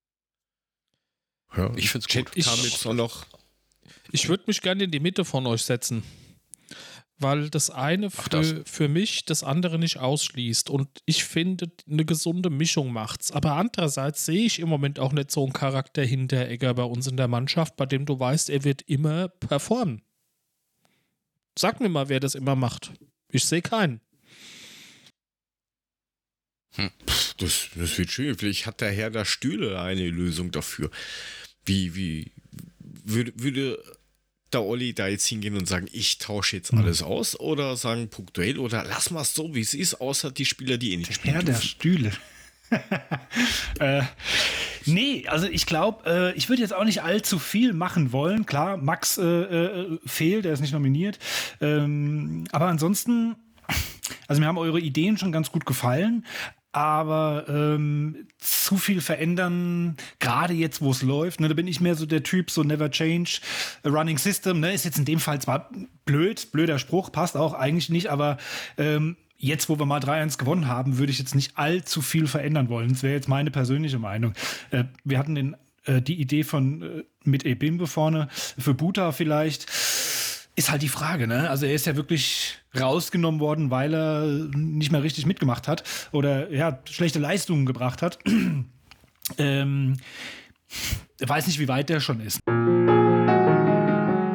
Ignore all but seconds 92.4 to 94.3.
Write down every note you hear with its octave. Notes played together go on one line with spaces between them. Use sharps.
A#2
F3
A#2 G#4
F3
G#3 F#4
D#3
G#3
G#3
F#3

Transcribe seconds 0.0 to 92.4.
Ja, Ich find's Chat gut. Ich- noch. Ich würde mich gerne in die Mitte von euch setzen. Weil das eine Ach, das. für, für mich das andere nicht ausschließt. Und ich finde, eine gesunde Mischung macht's. Aber andererseits sehe ich im Moment auch nicht so einen Charakter Hinteregger bei uns in der Mannschaft, bei dem du weißt, er wird immer performen. Sag mir mal, wer das immer macht. Ich sehe keinen. Das, das wird schön. Vielleicht hat der Herr der Stühle eine Lösung dafür. Wie, wie würde, würde der Olli da jetzt hingehen und sagen, ich tausche jetzt alles aus oder sagen punktuell oder lass mal es so, wie es ist, außer die Spieler, die eh nicht spielen. Herr der dürfen. Stühle. äh, nee, also ich glaube, äh, ich würde jetzt auch nicht allzu viel machen wollen. Klar, Max äh, äh, fehlt, er ist nicht nominiert. Ähm, aber ansonsten, also mir haben eure Ideen schon ganz gut gefallen. Aber ähm, zu viel verändern, gerade jetzt, wo es läuft, ne, da bin ich mehr so der Typ, so never change running system, ne, ist jetzt in dem Fall zwar blöd, blöder Spruch, passt auch eigentlich nicht, aber ähm, jetzt, wo wir mal 3-1 gewonnen haben, würde ich jetzt nicht allzu viel verändern wollen. Das wäre jetzt meine persönliche Meinung. Äh, wir hatten den, äh, die Idee von äh, mit Ebimbe vorne für Buta vielleicht. Ist halt die Frage, ne? Also er ist ja wirklich rausgenommen worden, weil er nicht mehr richtig mitgemacht hat oder ja, schlechte Leistungen gebracht hat. ähm, ich weiß nicht, wie weit der schon ist.